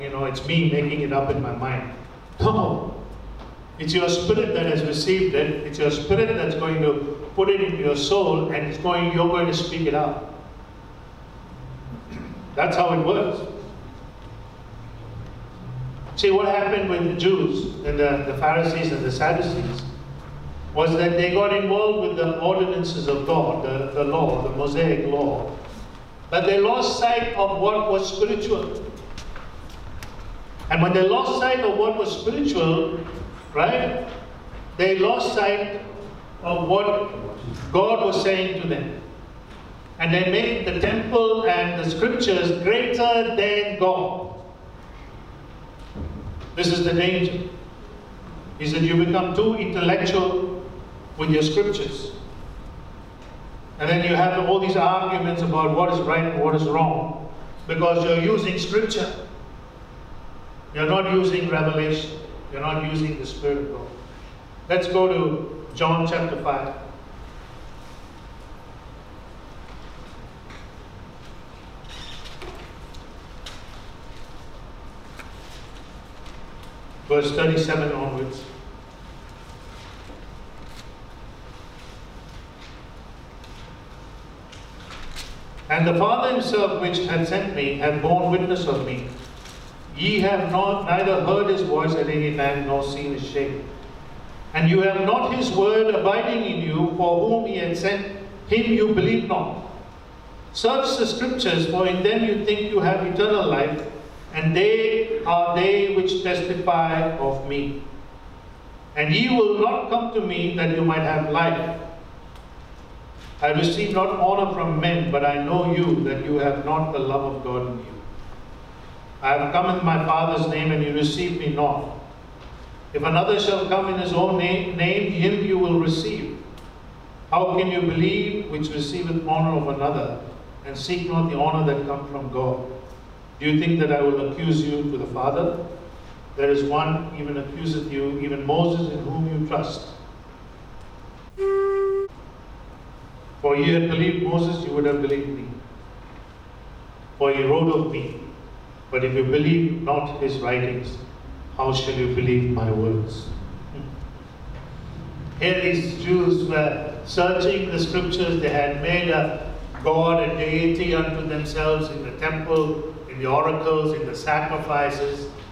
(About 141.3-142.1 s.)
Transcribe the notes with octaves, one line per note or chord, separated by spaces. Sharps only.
G4